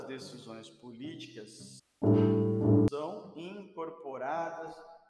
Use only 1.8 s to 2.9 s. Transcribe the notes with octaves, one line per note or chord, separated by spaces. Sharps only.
A2 G3 D4
A2 G3 D4